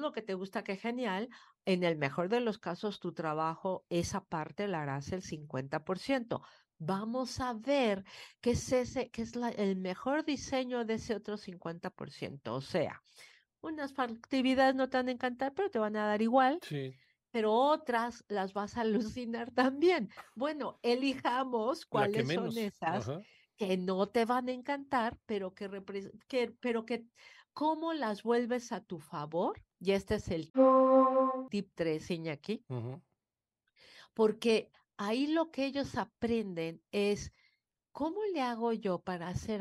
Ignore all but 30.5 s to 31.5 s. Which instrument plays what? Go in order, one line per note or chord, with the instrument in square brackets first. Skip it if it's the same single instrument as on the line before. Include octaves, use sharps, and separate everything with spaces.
[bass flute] C4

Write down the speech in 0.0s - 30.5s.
lo que te gusta, qué genial. En el mejor de los casos, tu trabajo, esa parte la harás el 50%. Vamos a ver qué es ese, qué es el mejor diseño de ese otro 50%. O sea, unas actividades no te van a encantar, pero te van a dar igual. Sí pero otras las vas a alucinar también. Bueno, elijamos cuáles son esas que no te van a encantar, pero que, que, pero que cómo las vuelves a tu favor. Y este es el